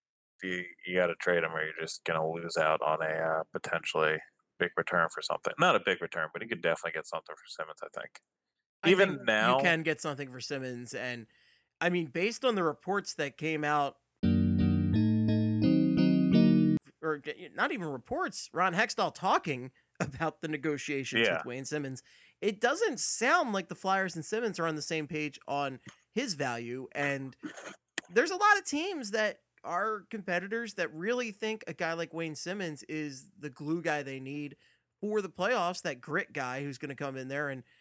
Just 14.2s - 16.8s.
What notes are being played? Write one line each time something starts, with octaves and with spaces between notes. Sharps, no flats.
F#2 D#3 F#3 A#3 D4
F#2 D#3 F#3 A#3 D4
A2 A3 D#4
A2 A3 D#4
D#3 F#3 C4 D#4
D#3 F#3 C4 D#4
D3 F#3 A#3 D#4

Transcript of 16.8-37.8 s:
or not even reports, Ron Hextall talking about the negotiations Yeah. with Wayne Simmonds. It doesn't sound like the Flyers and Simmonds are on the same page on his value. And there's a lot of teams that are competitors that really think a guy like Wayne Simmonds is the glue guy they need for the playoffs, that grit guy who's going to come in there and,